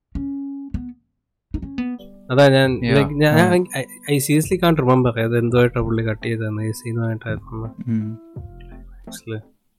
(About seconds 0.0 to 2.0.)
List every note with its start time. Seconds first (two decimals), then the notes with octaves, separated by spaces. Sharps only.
0.15 C#4
0.74 B3
1.54 D#4
1.62 C#4
1.78 B3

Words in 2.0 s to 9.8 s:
അതാ ഞാൻ ഞാൻ ഐ സീരിയസ്ലി കാൺ റിമെമ്പർ അത് എന്തുമായിട്ടാണ് പുള്ളി കട്ട് ചെയ്തതെന്ന്. ഈ സീനുമായിട്ടായിരുന്നു